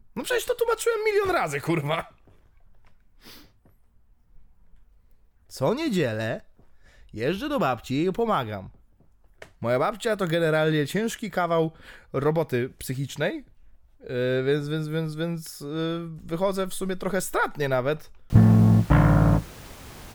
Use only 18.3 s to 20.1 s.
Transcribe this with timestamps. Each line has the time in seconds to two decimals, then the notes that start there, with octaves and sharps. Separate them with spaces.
18.32 A1 A2 F3 A3
18.90 A1 G2 D3